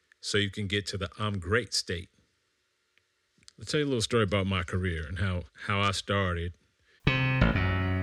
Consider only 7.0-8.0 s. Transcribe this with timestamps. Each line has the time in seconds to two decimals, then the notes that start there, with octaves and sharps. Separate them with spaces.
7.07 C3
7.41 A1
7.55 F#2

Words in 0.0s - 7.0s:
so you can get to the I'm great state. I'll tell you a little story about my career and how, how I started